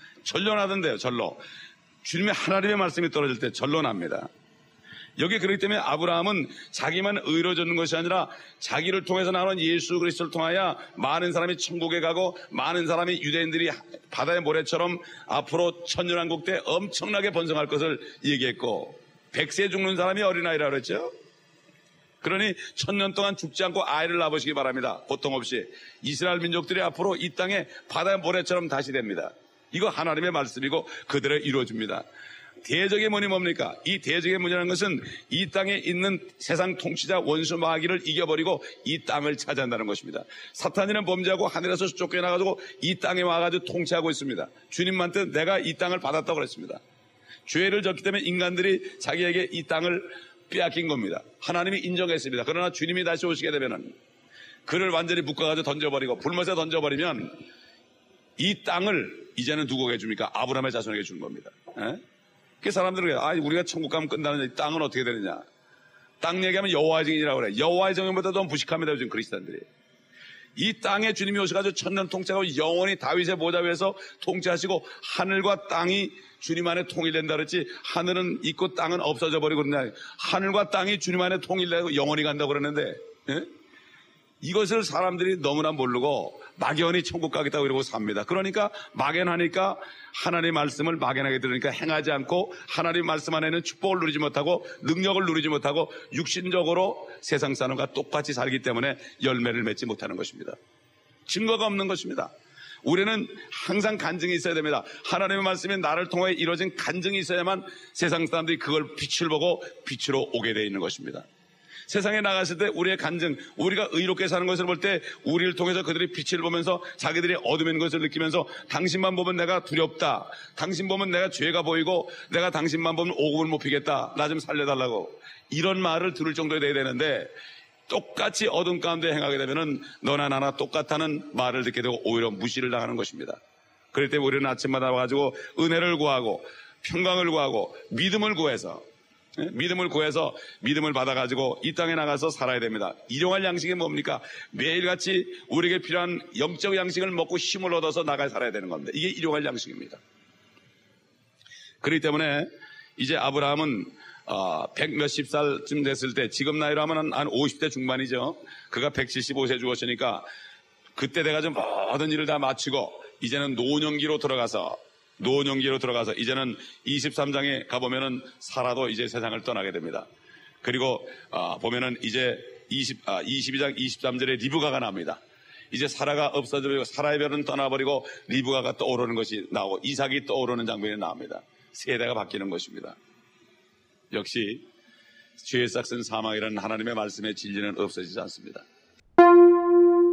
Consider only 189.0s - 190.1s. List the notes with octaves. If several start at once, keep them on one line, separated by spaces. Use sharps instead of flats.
F4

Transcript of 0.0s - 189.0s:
전론하던데요, 전로. 주님의 하나님의 말씀이 떨어질 때 전론합니다. 여기 그렇기 때문에 아브라함은 자기만 의로워졌는 것이 아니라 자기를 통해서 나오는 예수 그리스도를 통하여 많은 사람이 천국에 가고 많은 사람이 유대인들이 바다의 모래처럼 앞으로 천년왕국 때 엄청나게 번성할 것을 얘기했고 백세 죽는 사람이 어린아이라 그랬죠. 그러니 천년 동안 죽지 않고 아이를 낳으시기 바랍니다. 고통 없이. 이스라엘 민족들이 앞으로 이 땅에 바다의 모래처럼 다시 됩니다. 이거 하나님의 말씀이고 그대로 이루어집니다. 대적의 문이 뭡니까? 이 대적의 문이라는 것은 이 땅에 있는 세상 통치자 원수 마귀를 이겨버리고 이 땅을 차지한다는 것입니다. 사탄이는 범죄하고 하늘에서 쫓겨나가지고 이 땅에 와가지고 통치하고 있습니다. 주님한테 내가 이 땅을 받았다고 그랬습니다. 죄를 졌기 때문에 인간들이 자기에게 이 땅을 빼앗긴 겁니다. 하나님이 인정했습니다. 그러나 주님이 다시 오시게 되면은 그를 완전히 묶어가지고 던져버리고 불못에 던져버리면 이 땅을 이제는 누구에게 줍니까? 아브라함의 자손에게 주는 겁니다. 예? 그 사람들은 아 우리가 천국 가면 끝나는 이 땅은 어떻게 되느냐? 땅 얘기하면 여호와의 정이라고 그래. 여호와의 정보다도 무식합니다 요즘 그리스도인들이. 이 땅에 주님이 오셔가지고 천년 통치하고 영원히 다윗의 보좌 위에서 통치하시고 하늘과 땅이 주님 안에 통일된다 그랬지 하늘은 있고 땅은 없어져 버리고 그러냐 하늘과 땅이 주님 안에 통일되고 영원히 간다고 그러는데 예? 이것을 사람들이 너무나 모르고 막연히 천국 가겠다고 이러고 삽니다. 그러니까 막연하니까 하나님의 말씀을 막연하게 들으니까 행하지 않고 하나님 말씀 안에는 축복을 누리지 못하고 능력을 누리지 못하고 육신적으로 세상 사람과 똑같이 살기 때문에 열매를 맺지 못하는 것입니다. 증거가 없는 것입니다. 우리는 항상 간증이 있어야 됩니다. 하나님의 말씀이 나를 통해 이루어진 간증이 있어야만 세상 사람들이 그걸 빛을 보고 빛으로 오게 되어 있는 것입니다. 세상에 나갔을 때 우리의 간증, 우리가 의롭게 사는 것을 볼 때 우리를 통해서 그들이 빛을 보면서 자기들이 어둠인 것을 느끼면서 당신만 보면 내가 두렵다. 당신 보면 내가 죄가 보이고 내가 당신만 보면 오금을 못 피겠다. 나 좀 살려달라고. 이런 말을 들을 정도에 돼야 되는데 똑같이 어둠 가운데 행하게 되면은 너나 나나 똑같다는 말을 듣게 되고 오히려 무시를 당하는 것입니다. 그럴 때 우리는 아침마다 와가지고 은혜를 구하고 평강을 구하고 믿음을 구해서 예? 믿음을 구해서 믿음을 받아가지고 이 땅에 나가서 살아야 됩니다. 일용할 양식이 뭡니까? 매일같이 우리에게 필요한 영적 양식을 먹고 힘을 얻어서 나가 살아야 되는 겁니다. 이게 일용할 양식입니다. 그렇기 때문에 이제 아브라함은 어, 100 몇십 살쯤 됐을 때 지금 나이로 하면 한 50대 중반이죠. 그가 175세 죽었으니까 그때 내가 좀 모든 일을 다 마치고 이제는 노년기로 들어가서 노년기로 들어가서 이제는 23장에 가보면은 사라도 이제 세상을 떠나게 됩니다. 그리고 아, 보면은 이제 20, 아, 22장 23절에 리브가가 나옵니다. 이제 사라가 없어지고 사라의 별은 떠나버리고 리브가가 떠오르는 것이 나오고 이삭이 떠오르는 장면이 나옵니다. 세대가 바뀌는 것입니다. 역시 죄의 싹은 사망이라는 하나님의 말씀의 진리는 없어지지 않습니다.